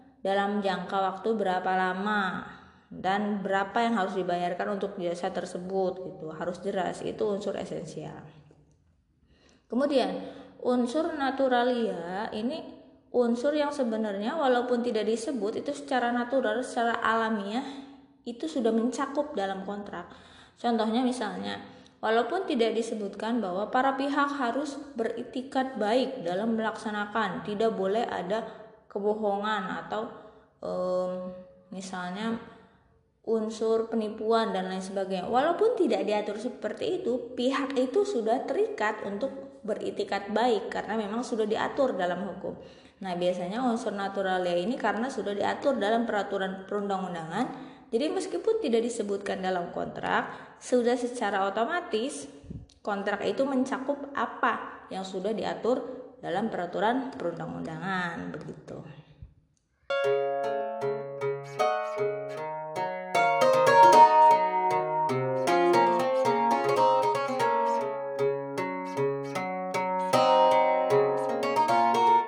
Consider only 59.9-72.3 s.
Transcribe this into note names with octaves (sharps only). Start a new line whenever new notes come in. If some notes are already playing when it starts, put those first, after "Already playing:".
Already playing: C#5 F5
C#3
A3
C#3
C#3
A3 D#5 F#5
C#3
D#3
F#3
D#3 C#5 F5
C5 D#5
D#3
A#4 C#5
F4
A3 D#4 F#4
F#3
D#3
C3
F3 C#4 F4
A#3 C#4
A3
C4
C#3 A#3 C#4
C#4 F4
C#3 C#4
C4 D#4
C#3 D#4
C#4
C4
A3 A#3 C#4
C#3
C#3
F#3
C#3
F#3
F#3
F#3 C4 D#4
F#3
C#3
A#3
C#4
D#4
A#2 C#4 F4
F#4 A#4
A3